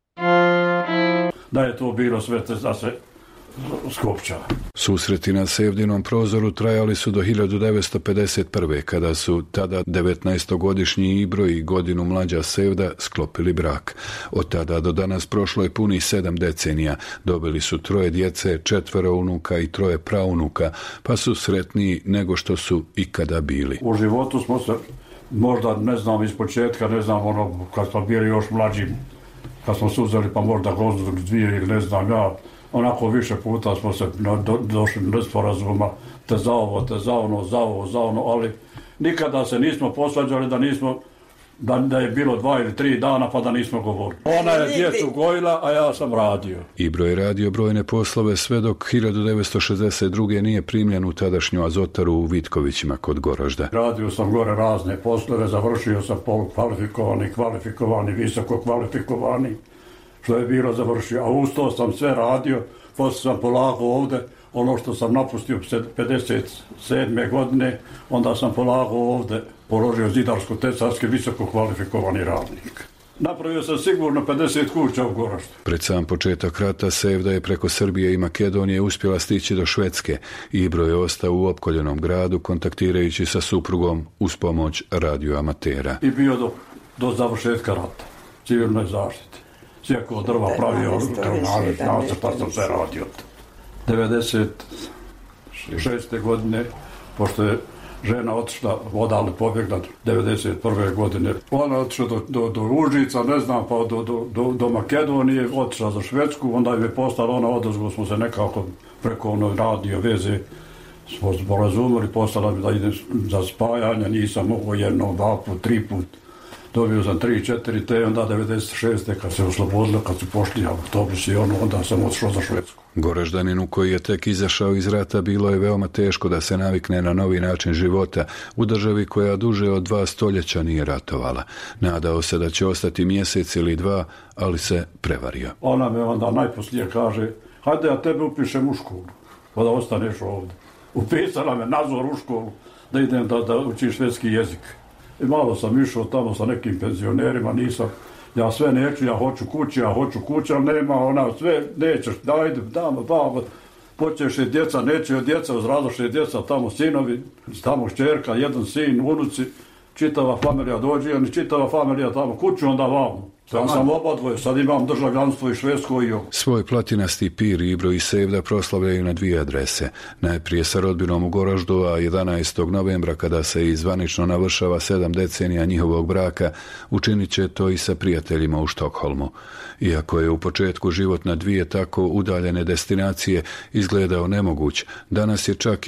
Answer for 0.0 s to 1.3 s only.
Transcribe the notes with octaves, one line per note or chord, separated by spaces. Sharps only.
F3 F4
F3 E4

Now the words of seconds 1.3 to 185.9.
da je to bilo sve te, da se Skopča. Susreti na Sevdinom prozoru trajali su do 1951. kada su tada 19-godišnji Ibro i godinu mlađa Sevda sklopili brak. Od tada do danas prošlo je puni sedam decenija. Dobili su troje djece, četvero unuka i troje praunuka, pa su sretniji nego što su ikada bili. U životu smo se, možda ne znam iz početka, ne znam ono, kad smo bili još mlađi, kad smo suzeli pa možda gozu dvije ili ne znam ja, onako više puta smo se do, došli do sporazuma, te za ovo, te za ono, za ovo, za ono, ali nikada se nismo posvađali da nismo da, da je bilo dva ili tri dana pa da nismo govorili. Ona je djecu gojila, a ja sam radio. Ibro je radio brojne poslove sve dok 1962. nije primljen u tadašnju azotaru u Vitkovićima kod Goražda. Radio sam gore razne poslove, završio sam polukvalifikovani, kvalifikovani, visoko kvalifikovani, što je bilo završio. A uz to sam sve radio, poslije sam polagao ovde, ono što sam napustio 57. godine, onda sam polagao ovde, položio zidarsko-tesarski visoko kvalifikovani radnik. Napravio sam sigurno 50 kuća u Goraštu. Pred sam početak rata Sevda je preko Srbije i Makedonije uspjela stići do Švedske. Ibro je ostao u opkoljenom gradu kontaktirajući sa suprugom uz pomoć radioamatera. I bio do, do završetka rata, civilnoj zaštiti. Sjeko drva pravio, kronaže, nacrta sam sve radio. 96. godine, pošto je žena otišla, odale pobjegla 91. godine. Ona otišla do, do, do Užica, ne znam, pa do, do, do, do Makedonije, otišla za Švedsku, onda je postala ona odozgo, smo se nekako preko ono radio veze smo sporazumili, postala mi da idem za spajanje, nisam mogao jedno, dva put, tri put dobio sam 3-4 te onda 96. kad se oslobodilo, kad su pošli autobusi ono, onda sam otišao za Švedsku. Goraždaninu koji je tek izašao iz rata bilo je veoma teško da se navikne na novi način života u državi koja duže od dva stoljeća nije ratovala. Nadao se da će ostati mjesec ili dva, ali se prevario. Ona me onda najposlije kaže, hajde ja tebe upišem u školu, pa da ostaneš ovdje. Upisala me nazor u školu, da idem da, da učim švedski jezik. I malo sam išao tamo sa nekim penzionerima, nisam, ja sve neću, ja hoću kući, ja hoću kući, ali nema ona, sve nećeš, dajde, damo, damo, počeš je djeca, neće od djeca, uzradoše djeca, tamo sinovi, tamo šćerka, jedan sin, unuci, čitava familija dođe, oni čitava familija tamo kuću, onda vamo. Ja sam obadvoje, sad imam državljanstvo i švedsko i. Svoj platinasti pir Ibro i Sevda proslavljaju na dvije adrese. Najprije sa rodbinom u Goraždu, a 11. novembra kada se izvanično navršava sedam decenija njihovog braka, učinit će to i sa prijateljima u Štokholmu. Iako je u početku život na dvije tako udaljene destinacije izgledao nemoguć, danas je čak